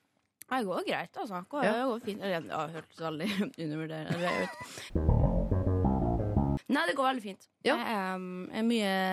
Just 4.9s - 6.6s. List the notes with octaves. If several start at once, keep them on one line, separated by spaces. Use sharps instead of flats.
D#2
D1
F1
F#2
F#2
C2
A#1
G#2
C#2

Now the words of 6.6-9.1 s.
Nei, det går veldig fint. Ja. Jeg er, mye,